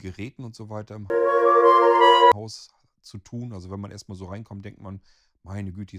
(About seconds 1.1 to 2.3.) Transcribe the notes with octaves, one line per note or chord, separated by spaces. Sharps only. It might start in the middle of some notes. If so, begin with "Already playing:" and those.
Already playing: F4 A#4 C#5
C#6
D6
C6
A#5
C6
B5